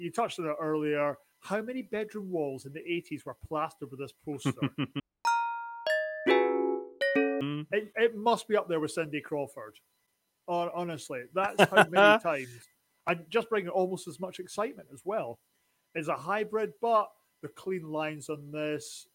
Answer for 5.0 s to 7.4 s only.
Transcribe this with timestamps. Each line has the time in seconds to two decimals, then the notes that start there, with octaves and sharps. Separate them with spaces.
5.25 A#5 F6
5.87 D#5 A6
6.26 C#4 F4 F#4 G#4 B4 G#5
7.01 C#5 A#6
7.15 C#4 A4